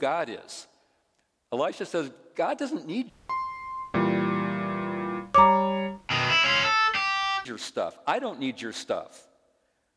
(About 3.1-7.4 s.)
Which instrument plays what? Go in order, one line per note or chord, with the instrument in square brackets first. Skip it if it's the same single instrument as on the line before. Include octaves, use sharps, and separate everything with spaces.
[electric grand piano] C6
A#2 E3 G3
[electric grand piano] G3 C#5 [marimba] A#5 D6
[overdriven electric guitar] B2 D#3
E4
C#4 F4
A4
G4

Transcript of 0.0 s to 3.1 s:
God is. Elisha says, God doesn't need